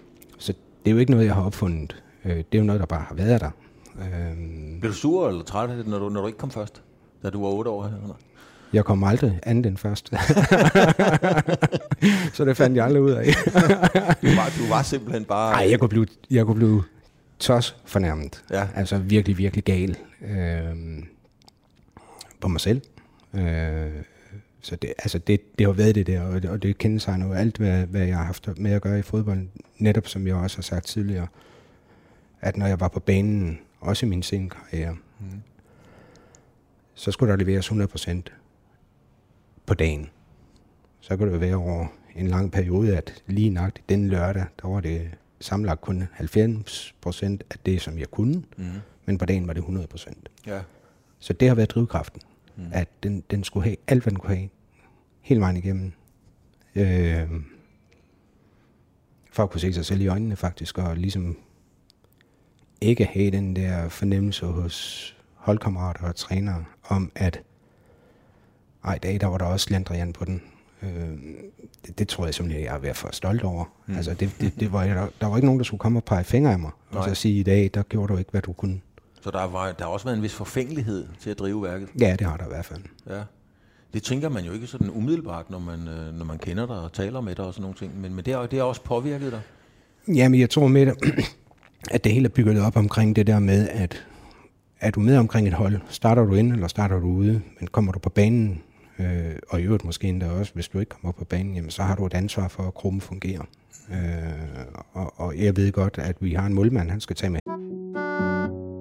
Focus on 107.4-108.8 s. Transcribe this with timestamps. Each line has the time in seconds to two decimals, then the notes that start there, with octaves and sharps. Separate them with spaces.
107.46 F#3 E4
107.70 F#3
107.95 F#3 D4
108.19 F#2
108.44 F#2